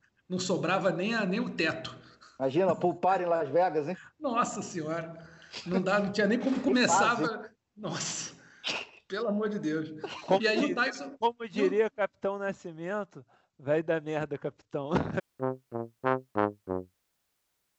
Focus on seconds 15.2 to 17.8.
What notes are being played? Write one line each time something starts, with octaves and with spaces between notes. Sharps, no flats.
C3
A#2
C3
G#2
F#2